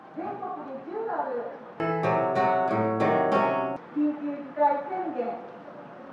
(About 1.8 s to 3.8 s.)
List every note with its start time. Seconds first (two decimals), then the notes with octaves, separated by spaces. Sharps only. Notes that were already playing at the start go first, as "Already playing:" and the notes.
Already playing: E3 A4
2.03 C3 F#3
2.35 C3 F#3 F#4
2.68 A2 F#3
3.00 C3 D#3 F#3
3.32 C3 F#3 C#4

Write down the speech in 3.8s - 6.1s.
緊急事態宣言